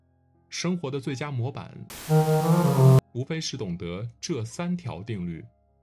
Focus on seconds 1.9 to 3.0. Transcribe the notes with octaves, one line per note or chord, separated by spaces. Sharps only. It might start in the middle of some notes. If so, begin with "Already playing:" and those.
D#3
D#3
E3
F3
C#3
C3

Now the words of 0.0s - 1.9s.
生活的最佳模板，